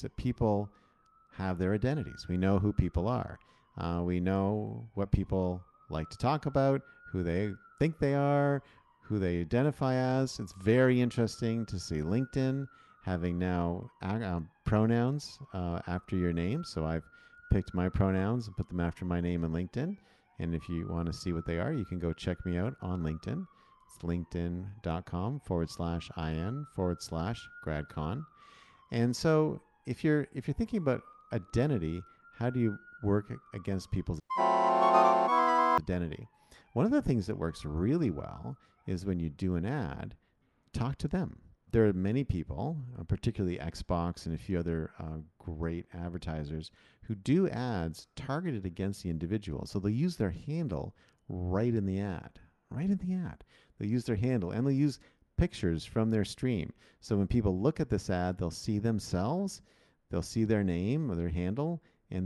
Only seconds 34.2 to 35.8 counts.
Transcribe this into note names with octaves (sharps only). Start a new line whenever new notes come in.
C6
F#3 A3 C4 F4 B5
C#6
D#6
D6
B3 E4 C#6
C6
B5
C6